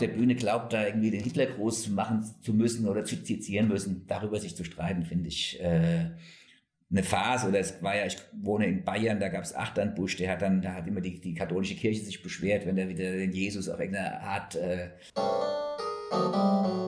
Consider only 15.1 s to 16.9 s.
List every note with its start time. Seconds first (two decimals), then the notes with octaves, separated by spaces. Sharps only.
15.16 G2 C3 G3 A3 C#4 C#5
15.41 D4
15.79 G#4 A#4
16.11 D#3 F3 F#3 A3 A#3 D#4
16.33 C3 G3 G#3 G4
16.64 A2 F#3